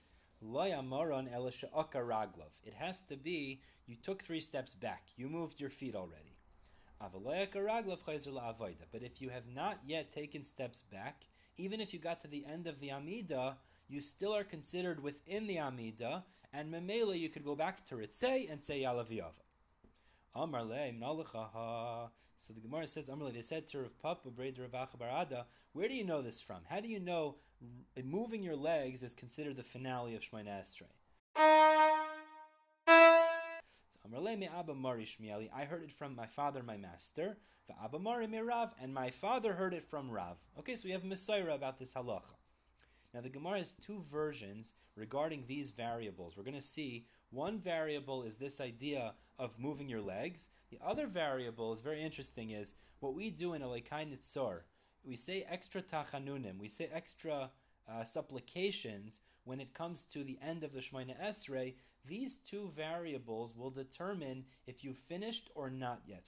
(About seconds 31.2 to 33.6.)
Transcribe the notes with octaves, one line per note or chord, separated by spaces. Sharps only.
D#4
E4